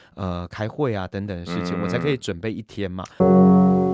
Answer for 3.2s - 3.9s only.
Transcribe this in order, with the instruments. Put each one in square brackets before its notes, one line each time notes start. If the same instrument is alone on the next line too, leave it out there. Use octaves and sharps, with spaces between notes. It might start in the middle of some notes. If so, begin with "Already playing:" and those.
Already playing: [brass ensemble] F#2 C#3 F#3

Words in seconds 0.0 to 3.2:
呃开会啊等等的事情，嗯、我才可以准备一天嘛。